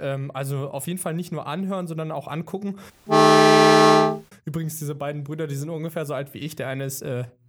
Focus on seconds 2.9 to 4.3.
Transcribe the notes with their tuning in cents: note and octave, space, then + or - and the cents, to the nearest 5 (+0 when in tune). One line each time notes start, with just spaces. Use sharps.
D#3 +0 A3 -25 G4 +15